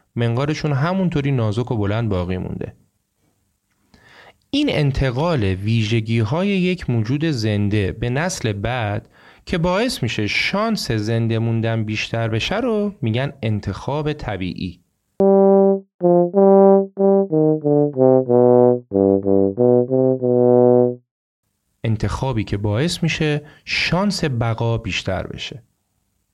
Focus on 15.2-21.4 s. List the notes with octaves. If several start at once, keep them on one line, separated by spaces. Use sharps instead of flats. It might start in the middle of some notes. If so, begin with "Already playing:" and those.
Already playing: G3
F3
G3
G3
D#3
D3
C3
B2
G2
G2
B2
C3
B2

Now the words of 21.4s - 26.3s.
انتخابی که باعث میشه شانس بقا بیشتر بشه.